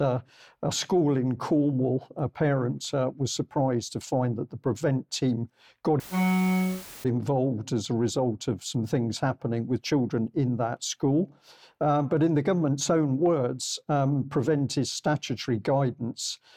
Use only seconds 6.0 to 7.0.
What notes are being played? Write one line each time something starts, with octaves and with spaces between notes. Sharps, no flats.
F#3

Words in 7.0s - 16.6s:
involved as a result of some things happening with children in that school. Um, but in the government's own words, um, Prevent is statutory guidance,